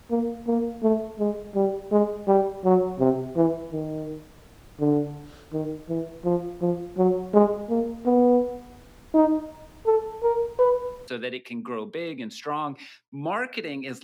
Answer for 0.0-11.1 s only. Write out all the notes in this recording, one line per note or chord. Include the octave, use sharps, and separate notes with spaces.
A#3
A#3
A3
G#3
G3
G#3
G3
F#3
C3
E3
D#3
D3
D#3
E3
F3
F3
F#3
G#3
A#3
B3
D#4
A4
A#4
B4